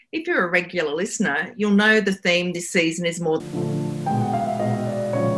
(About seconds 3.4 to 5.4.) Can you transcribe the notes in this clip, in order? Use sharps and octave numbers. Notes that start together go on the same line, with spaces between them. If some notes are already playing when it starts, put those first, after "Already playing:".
Already playing: D3 F3 A3
D3 F3 A3
B2 G#3 G5
F#5
F5
E5
B2 G#3 D#5
D5
C#3 F3 G#3 C#5